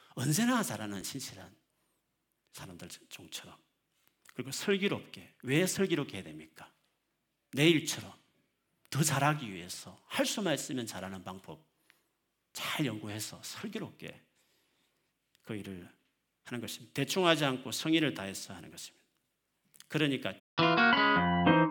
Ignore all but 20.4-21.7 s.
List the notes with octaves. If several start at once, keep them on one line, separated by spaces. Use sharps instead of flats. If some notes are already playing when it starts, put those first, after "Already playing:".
E3 F4
A#3 F#4
G#3 C#4 B5
F2
E3 D#4 C5